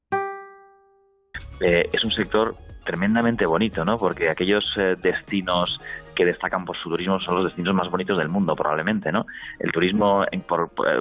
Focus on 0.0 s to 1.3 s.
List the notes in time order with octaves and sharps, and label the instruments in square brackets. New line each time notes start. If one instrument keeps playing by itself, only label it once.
[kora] G4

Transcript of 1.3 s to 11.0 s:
Eh, es un sector tremendamente bonito, ¿no? Porque aquellos eh, destinos que destacan por su turismo son los destinos más bonitos del mundo, probablemente, ¿no? El turismo, por,